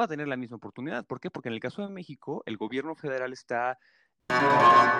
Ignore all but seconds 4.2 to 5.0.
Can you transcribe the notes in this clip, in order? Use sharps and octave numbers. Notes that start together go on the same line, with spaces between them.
B2
C#3
B2
A#2
B2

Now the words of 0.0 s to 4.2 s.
a tener la misma oportunidad. ¿Por qué? Porque en el caso de México, el gobierno federal está